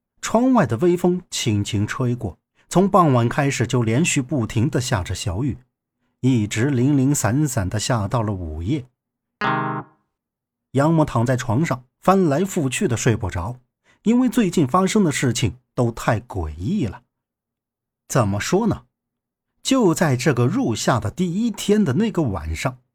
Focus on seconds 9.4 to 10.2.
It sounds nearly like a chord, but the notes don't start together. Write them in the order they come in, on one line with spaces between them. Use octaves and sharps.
G#3 C3 D#3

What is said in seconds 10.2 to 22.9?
杨母躺在床上翻来覆去的睡不着，因为最近发生的事情都太诡异了。怎么说呢？就在这个入夏的第一天的那个晚上。